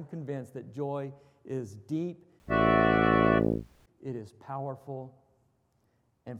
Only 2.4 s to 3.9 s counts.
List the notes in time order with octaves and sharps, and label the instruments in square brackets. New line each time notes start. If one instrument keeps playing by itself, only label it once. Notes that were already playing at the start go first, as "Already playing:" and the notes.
[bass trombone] A1 [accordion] F#4 D5 E5